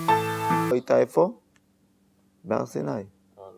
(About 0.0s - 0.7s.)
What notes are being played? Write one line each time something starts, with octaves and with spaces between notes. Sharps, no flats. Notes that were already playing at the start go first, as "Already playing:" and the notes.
Already playing: E3
A2 A4 A5
E3